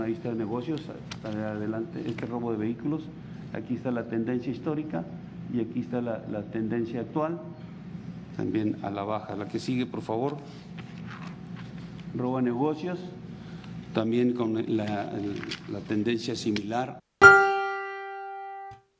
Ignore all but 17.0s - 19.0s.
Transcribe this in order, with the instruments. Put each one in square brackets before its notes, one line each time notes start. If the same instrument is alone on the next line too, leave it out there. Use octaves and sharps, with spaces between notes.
[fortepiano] G4 F6